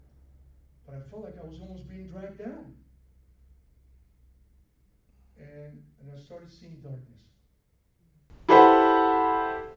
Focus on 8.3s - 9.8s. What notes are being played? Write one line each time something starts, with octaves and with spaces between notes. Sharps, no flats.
E4 G4 A4 B4 C5 F#5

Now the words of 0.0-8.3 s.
But I felt like I was almost being dragged down. And, and I started seeing darkness.